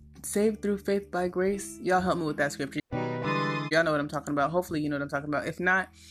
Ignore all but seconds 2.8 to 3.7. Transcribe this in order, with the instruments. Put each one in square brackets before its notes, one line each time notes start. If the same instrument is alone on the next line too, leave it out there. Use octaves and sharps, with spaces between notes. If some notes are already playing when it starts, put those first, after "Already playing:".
[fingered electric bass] B2 D#3 B3 [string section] F#3 G3 D#4 [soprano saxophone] B4
[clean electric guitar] D3 E3 G#3 [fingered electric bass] G3 [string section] C6 D#6 A6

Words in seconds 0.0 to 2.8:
saved through faith by grace. Y'all help me with that scripture.